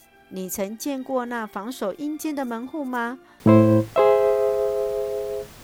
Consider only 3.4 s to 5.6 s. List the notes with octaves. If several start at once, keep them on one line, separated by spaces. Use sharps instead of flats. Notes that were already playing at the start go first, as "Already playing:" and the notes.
A2 E4 C5
G#4 C5 E5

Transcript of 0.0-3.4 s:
你曾见过那防守阴间的门户吗？